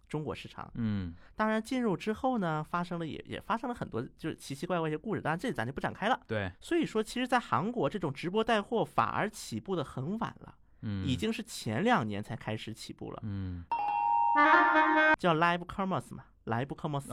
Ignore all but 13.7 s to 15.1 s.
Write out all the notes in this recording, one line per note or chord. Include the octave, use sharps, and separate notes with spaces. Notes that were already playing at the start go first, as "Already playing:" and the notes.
A#5
G#5
A#5
D4
D#4
F4
D#4
D#4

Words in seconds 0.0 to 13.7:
中国市场。嗯。当然进入之后呢，发生了也也发生了很多就是奇奇怪怪一些故事，当然这里咱就不展开了。对，所以说，其实，在韩国这种直播带货反而起步的很晚了，嗯。已经是前两年才开始起步了，嗯。